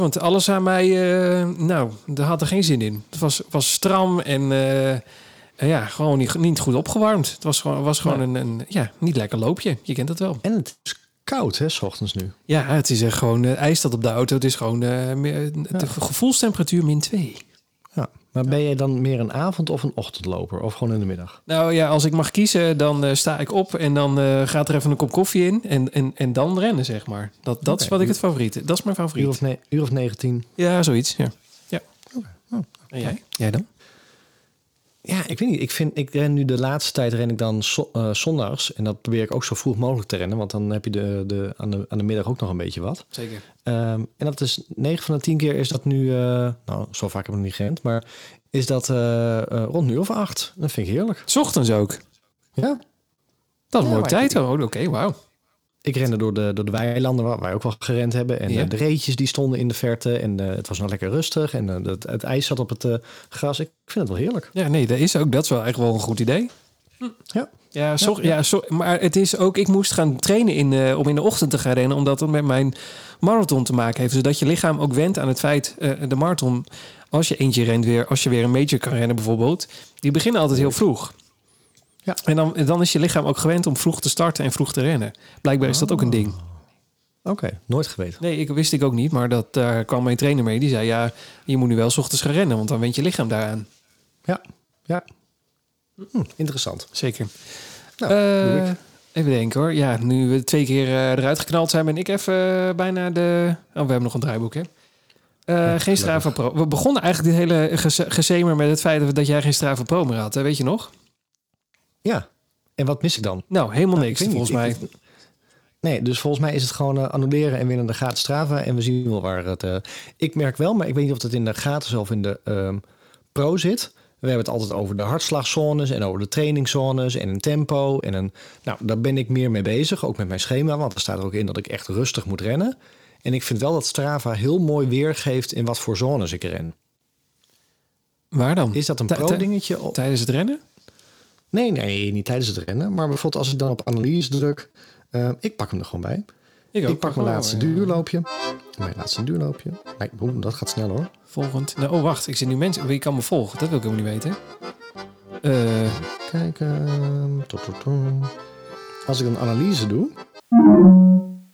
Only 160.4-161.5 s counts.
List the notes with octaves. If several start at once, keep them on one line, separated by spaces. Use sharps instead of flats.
A#3
D#4
G#3
F4
F#3